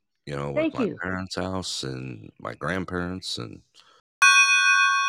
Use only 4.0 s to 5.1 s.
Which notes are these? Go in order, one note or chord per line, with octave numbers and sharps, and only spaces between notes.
C#6 F#6 G6 D#7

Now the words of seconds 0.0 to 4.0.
You know, Thank with my you. parents' house and my grandparents, and